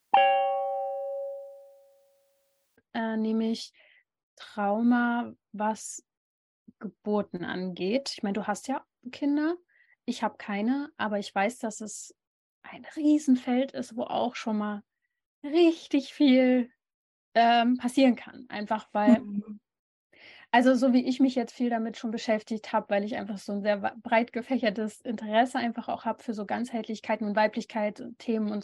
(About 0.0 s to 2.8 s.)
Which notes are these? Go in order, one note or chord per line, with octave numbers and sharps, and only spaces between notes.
C#5 G5